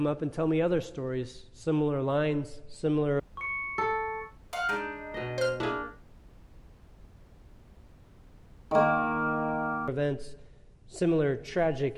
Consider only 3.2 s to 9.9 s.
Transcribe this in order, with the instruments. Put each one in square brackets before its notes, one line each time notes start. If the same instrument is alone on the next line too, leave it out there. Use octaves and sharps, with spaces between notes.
[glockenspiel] C#6 C#7
[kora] A4
[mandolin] F5 F#5
[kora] G#3 [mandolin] D4 D#4
[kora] B2 D#5
[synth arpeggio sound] C5 F6
[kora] A#3 D4 [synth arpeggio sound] E4 G#4
[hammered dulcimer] D#3 A#3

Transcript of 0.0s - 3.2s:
up and tell me other stories, similar lines, similar